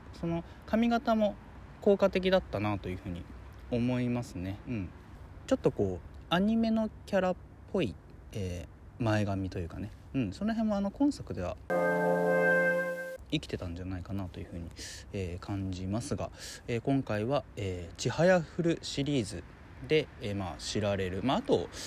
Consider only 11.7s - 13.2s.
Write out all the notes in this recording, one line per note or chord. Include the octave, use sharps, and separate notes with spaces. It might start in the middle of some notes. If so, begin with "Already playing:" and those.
Already playing: F2 D3 F3 C5
C5